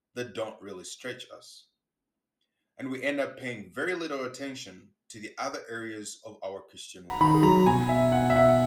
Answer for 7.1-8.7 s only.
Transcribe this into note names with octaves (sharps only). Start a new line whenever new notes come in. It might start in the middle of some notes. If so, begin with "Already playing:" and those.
Already playing: F#5 A#5 B5
D#3 D#4 B5
G#4
F#3 F#4 A#5
B2 B3 G#5
E5
F#5
E5
F#5